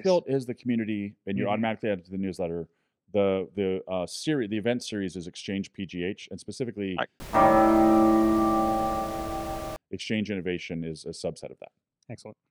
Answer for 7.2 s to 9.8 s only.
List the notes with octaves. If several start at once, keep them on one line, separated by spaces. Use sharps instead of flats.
A2 D#3 G3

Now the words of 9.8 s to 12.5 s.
exchange innovation is a subset of that Excellent.